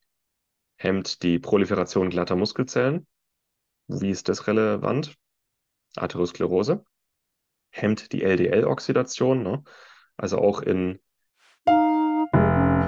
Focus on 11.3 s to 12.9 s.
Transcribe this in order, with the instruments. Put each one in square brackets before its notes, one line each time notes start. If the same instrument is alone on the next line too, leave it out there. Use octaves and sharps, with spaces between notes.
[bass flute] D#4 [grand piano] F5
[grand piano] F1 [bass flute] G#3
[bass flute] C#4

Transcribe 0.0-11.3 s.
Hemmt die Proliferation glatter Muskelzellen, wie ist das relevant? Arteriosklerose hemmt die LDL-Oxidation, ne? also auch in,